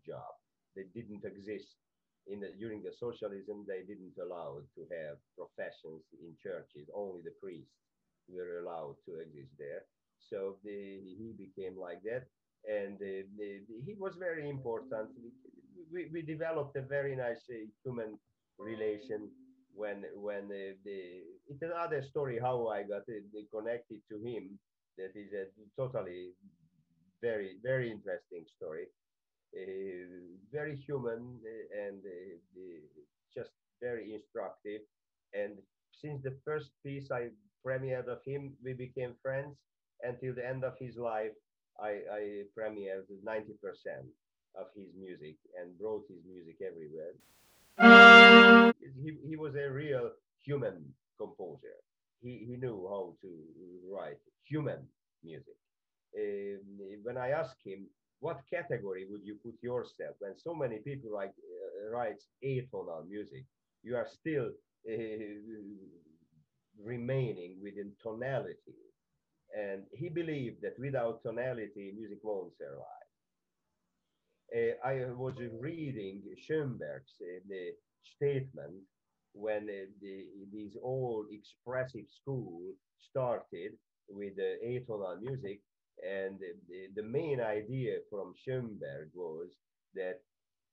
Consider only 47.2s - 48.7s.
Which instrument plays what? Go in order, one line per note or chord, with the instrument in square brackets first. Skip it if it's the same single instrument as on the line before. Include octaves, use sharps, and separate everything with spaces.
[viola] G3 A#3 [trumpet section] F5